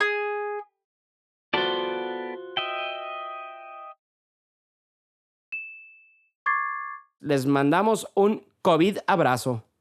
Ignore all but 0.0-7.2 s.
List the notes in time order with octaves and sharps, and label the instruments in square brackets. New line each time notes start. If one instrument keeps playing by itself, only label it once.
[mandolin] G#4
[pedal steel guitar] B3 A4 D5 [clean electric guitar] F4 F#4 C5
[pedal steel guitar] D#5 E5 G5
[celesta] E7
C#6 D6 G#6 A6 C7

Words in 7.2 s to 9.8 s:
Les mandamos un COVID abrazo.